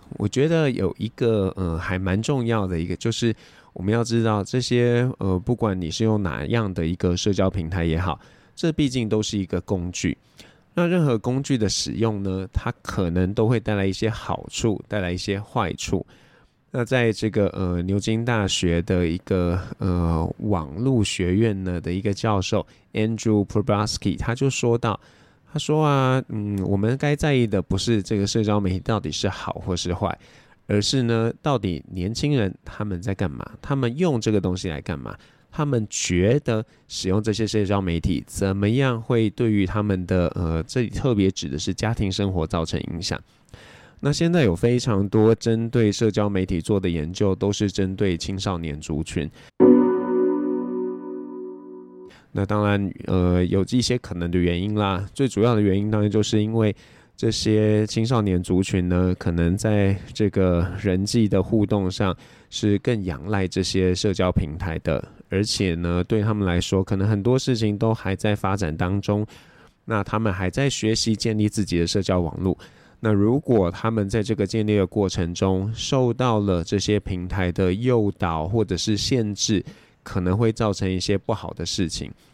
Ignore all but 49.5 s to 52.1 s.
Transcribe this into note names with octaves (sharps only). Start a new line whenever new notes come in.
F#3 B3 D4